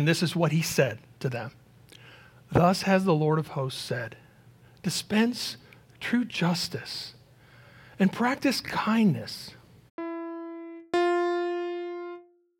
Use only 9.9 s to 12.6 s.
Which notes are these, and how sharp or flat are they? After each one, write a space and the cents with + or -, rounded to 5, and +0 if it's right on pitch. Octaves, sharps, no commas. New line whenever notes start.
E4 +20
F4 +0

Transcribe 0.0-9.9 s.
this is what he said to them. Thus has the Lord of hosts said Dispense true justice and practice kindness